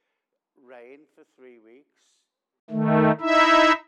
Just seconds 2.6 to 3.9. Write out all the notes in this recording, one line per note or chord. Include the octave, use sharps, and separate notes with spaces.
D#3 A3
D#4 E4 E5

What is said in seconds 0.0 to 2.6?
rain for three weeks.